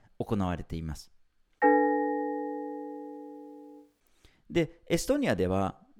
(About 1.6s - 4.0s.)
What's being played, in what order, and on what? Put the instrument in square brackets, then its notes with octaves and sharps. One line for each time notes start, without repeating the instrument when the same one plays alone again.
[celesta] D4 A4 B4 G#5 A#6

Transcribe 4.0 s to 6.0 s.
で、エストニアでは